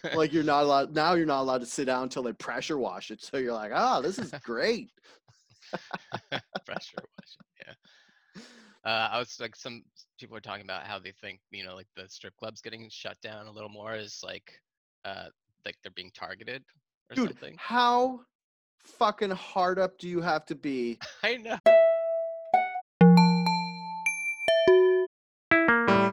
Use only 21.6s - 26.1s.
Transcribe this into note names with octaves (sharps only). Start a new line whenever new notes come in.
E5
F#5
F3
A5
A5
D7
E5
F#4
E4
A#3
A2 G3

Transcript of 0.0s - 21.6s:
like you're not allowed. Now you're not allowed to sit down until they pressure wash it. So you're like, "Oh, this is great." pressure washing. Yeah. Uh, I was like, some people are talking about how they think, you know, like the strip clubs getting shut down a little more is like, uh, like they're being targeted or something. Dude, something. how fucking hard up do you have to be I know.